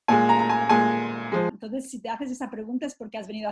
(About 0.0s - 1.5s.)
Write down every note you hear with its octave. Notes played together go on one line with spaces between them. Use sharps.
A#2 G#3 G#5
A#5
A#5
G#5
A#2 G#3 G#5
F3 G#3